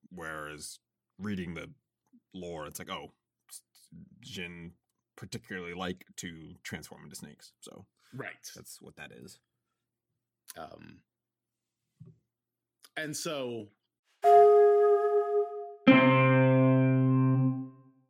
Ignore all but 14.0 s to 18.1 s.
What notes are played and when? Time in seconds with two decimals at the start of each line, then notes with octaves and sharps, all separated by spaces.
14.24 G#4 F5
15.88 C3 C4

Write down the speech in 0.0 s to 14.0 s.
Whereas reading the lore, it's like, oh, Jinn particularly like to transform into snakes. So right that's what that is. um and so